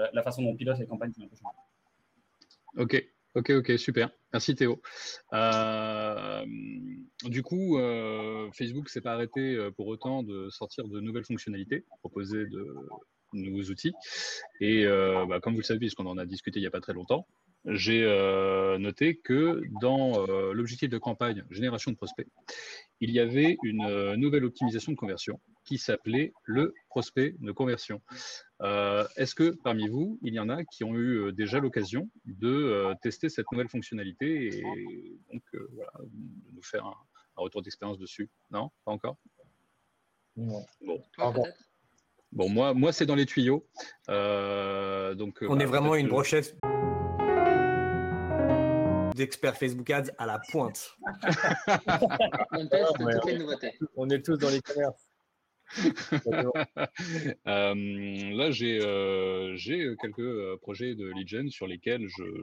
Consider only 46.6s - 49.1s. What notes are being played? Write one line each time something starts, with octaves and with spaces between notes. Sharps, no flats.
C3 G#4
F2
F2
F2 G#4
F#4
D#3 F4
F#4
C3
F2
F2
F2
C3 D#4
C#4
C3 D#4
D#3
F#2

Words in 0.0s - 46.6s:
la façon dont on pilote les campagnes qui Ok, ok, ok, super. Merci Théo. Euh, du coup, euh, Facebook s'est pas arrêté euh, pour autant de sortir de nouvelles fonctionnalités, proposer de nouveaux outils. Et bah, comme vous le savez, puisqu'on en a discuté il n'y a pas très longtemps, j'ai euh, noté que dans euh, l'objectif de campagne génération de prospects, il y avait une euh, nouvelle optimisation de conversion qui s'appelait le prospect de conversion. Euh, Est-ce que parmi vous, il y en a qui ont eu euh, déjà l'occasion de euh, tester cette nouvelle fonctionnalité et donc voilà, de nous faire un, un retour d'expérience dessus? Non? Pas encore? Non. Bon. Toi, peut-être? Bon, moi, moi c'est dans les tuyaux. Euh, donc, On bah, est vraiment une que- brochette